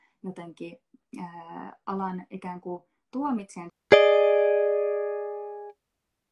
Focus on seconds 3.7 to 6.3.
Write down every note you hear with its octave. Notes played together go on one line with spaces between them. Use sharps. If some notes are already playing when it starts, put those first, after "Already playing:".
G#4 D5 D#5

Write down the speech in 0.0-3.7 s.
jotenkin ää, alan ikään kuin tuomitsen